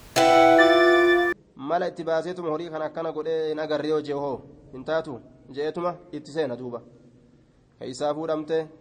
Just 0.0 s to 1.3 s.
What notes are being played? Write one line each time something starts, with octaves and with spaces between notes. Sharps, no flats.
E4 G4 B4 F#5
F4 D6 A6